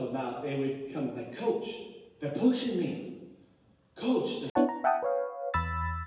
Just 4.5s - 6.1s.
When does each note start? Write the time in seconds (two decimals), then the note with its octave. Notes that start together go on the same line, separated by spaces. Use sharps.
4.55 B3 D4 E4 C#5 F#5 A5
4.69 A#5
4.84 E5 F#5 G5 A5 D#6
5.02 B4 C#5 F5
5.54 E2 B5 E6 A6